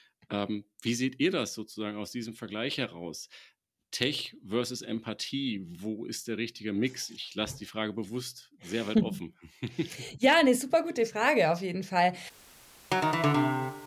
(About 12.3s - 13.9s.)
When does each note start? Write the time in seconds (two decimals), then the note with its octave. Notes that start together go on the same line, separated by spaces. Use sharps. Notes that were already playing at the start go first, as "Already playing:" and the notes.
12.91 F#3
13.02 D#3
13.13 E3
13.24 D3
13.34 C3